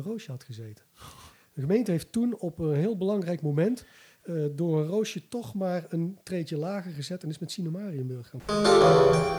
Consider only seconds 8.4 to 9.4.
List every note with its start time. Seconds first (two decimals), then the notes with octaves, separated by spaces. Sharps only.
8.49 G#3
8.65 D4 F4 G4 A4
8.81 E2 C#3
9.13 G5